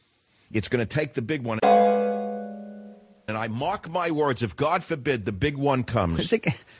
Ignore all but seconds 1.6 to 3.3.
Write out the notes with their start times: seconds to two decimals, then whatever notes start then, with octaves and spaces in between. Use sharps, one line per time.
1.62 G3 G#3 B4 C#5 F5 F#5